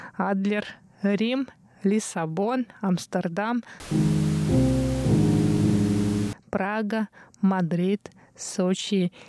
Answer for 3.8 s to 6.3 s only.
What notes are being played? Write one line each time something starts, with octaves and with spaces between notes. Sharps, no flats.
F2 D#3 G#3
C2 A#2 G3 C4
A#1 G#2 D#3 A#3
A#1 G#2 G3